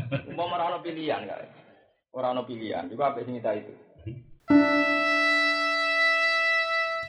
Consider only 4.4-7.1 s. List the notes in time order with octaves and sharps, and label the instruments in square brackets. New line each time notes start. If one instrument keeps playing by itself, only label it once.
[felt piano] D4 [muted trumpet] E5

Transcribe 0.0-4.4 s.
Mau merana pilihan kak. Orang pilihan. Iku apa sing kita itu?